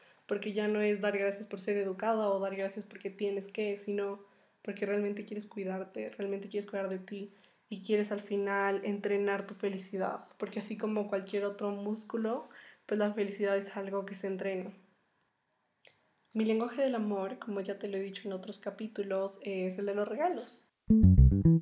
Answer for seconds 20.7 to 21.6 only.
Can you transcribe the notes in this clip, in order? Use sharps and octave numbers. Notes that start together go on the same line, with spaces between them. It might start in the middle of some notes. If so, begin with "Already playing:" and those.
A3
F#2
C2
G2
E3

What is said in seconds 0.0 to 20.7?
Porque ya no es dar gracias por ser educada o dar gracias porque tienes que, sino porque realmente quieres cuidarte, realmente quieres cuidar de ti y quieres al final entrenar tu felicidad. Porque así como cualquier otro músculo, pues la felicidad es algo que se entrena. Mi lenguaje del amor, como ya te lo he dicho en otros capítulos, es el de los regalos.